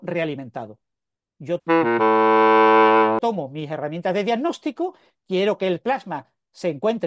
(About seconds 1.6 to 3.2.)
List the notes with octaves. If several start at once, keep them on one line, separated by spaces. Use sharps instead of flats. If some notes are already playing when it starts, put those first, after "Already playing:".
E3
A#2
A2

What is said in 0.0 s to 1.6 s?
realimentado. Yo